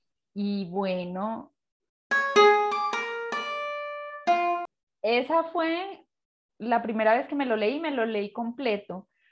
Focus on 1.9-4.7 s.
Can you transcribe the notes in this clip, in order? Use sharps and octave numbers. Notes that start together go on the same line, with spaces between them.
C#5
G#4
D6
A#4
D5
F4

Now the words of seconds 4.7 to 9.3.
esa fue la primera vez que me lo leí, me lo leí completo,